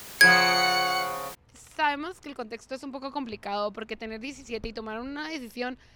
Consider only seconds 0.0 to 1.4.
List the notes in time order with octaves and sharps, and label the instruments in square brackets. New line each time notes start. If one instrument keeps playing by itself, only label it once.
[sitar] C#3 F3 [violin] F#5 C#7 [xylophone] G#6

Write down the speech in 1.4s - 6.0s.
sabemos que el contexto es un poco complicado porque tener 17 y tomar una decisión